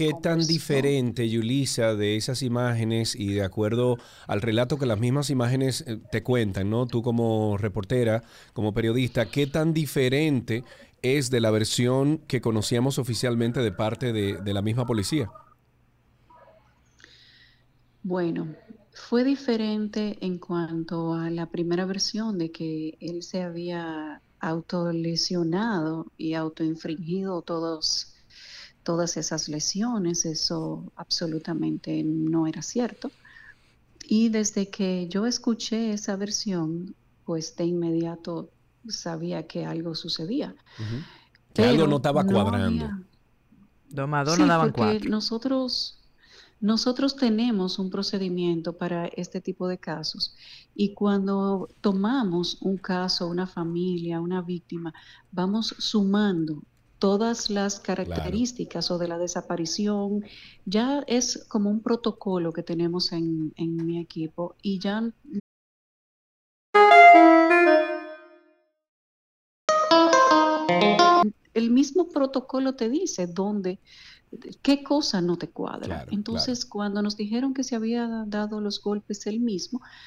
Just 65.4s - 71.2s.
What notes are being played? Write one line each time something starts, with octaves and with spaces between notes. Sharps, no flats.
G#4
F5
E4
F4
D#4
D#5
E4
C5
D#4
F3
G#3
F4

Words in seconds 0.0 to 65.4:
¿Qué tan diferente, Yulisa, de esas imágenes y de acuerdo al relato que las mismas imágenes eh, te cuentan, ¿no? Tú como reportera, como periodista, ¿qué tan diferente es de la versión que conocíamos oficialmente de parte de, de la misma policía? Bueno, fue diferente en cuanto a la primera versión de que él se había autolesionado y autoinfringido todos, todas esas lesiones. Eso absolutamente no era cierto. Y desde que yo escuché esa versión, pues de inmediato sabía que algo sucedía. Que algo no estaba cuadrando. No no daban porque nosotros nosotros tenemos un procedimiento para este tipo de casos y cuando tomamos un caso, una familia, una víctima, vamos sumando todas las características o de la desaparición, ya es como un protocolo que tenemos en, mi equipo y ya